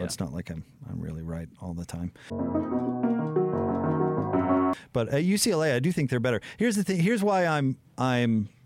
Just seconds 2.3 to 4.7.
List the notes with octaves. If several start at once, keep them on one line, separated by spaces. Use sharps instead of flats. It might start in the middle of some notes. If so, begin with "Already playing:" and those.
Already playing: F#1
F2
D#4
B2
B2
A#3
D#3
F#3
F#1
F#2
D#3
F#3
G#1
F#2
C#4